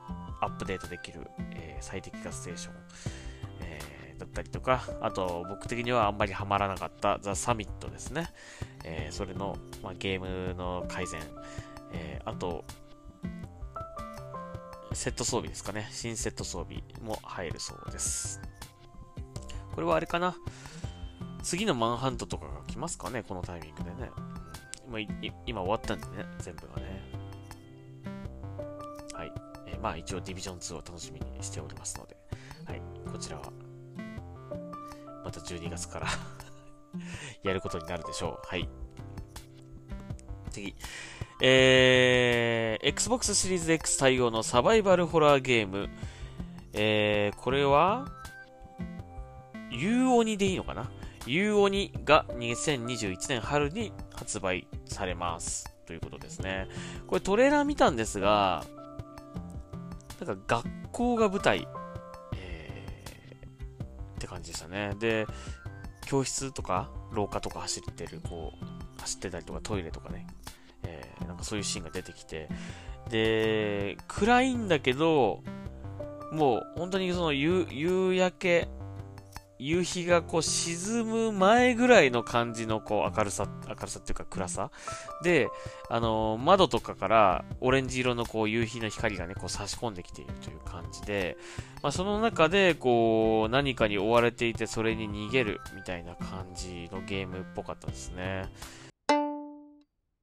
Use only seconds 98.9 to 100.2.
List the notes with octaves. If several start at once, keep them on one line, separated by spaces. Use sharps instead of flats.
D4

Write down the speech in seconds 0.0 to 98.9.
アップデートできる、えー、最適化ステーション、えー、だったりとか、あと僕的にはあんまりハマらなかったザ・サミットですね。え、それの、まあ、ゲームの改善、え、あと、セット装備ですかね。新セット装備も入るそうです。これはあれかな次のマンハントとかが来ますかねこのタイミングでね。今終わったんでね、全部がね。まあ一応ディビジョン2を楽しみにしておりますので、はい。こちらは、また12月から やることになるでしょう。はい。次。えー、Xbox シリーズ X 対応のサバイバルホラーゲーム。えー、これは、U 鬼でいいのかな ?U 鬼が2021年春に発売されます。ということですね。これトレーラー見たんですが、なんか学校が舞台、えー、って感じでしたね。で、教室とか廊下とか走ってる、こう、走ってたりとかトイレとかね、えー、なんかそういうシーンが出てきて、で、暗いんだけど、もう本当にその夕焼け、夕日がこう沈む前ぐらいの感じのこう明るさ、明るさっていうか暗さで、あのー、窓とかからオレンジ色のこう夕日の光がね、こう差し込んできているという感じで、まあその中でこう何かに追われていてそれに逃げるみたいな感じのゲームっぽかったですね。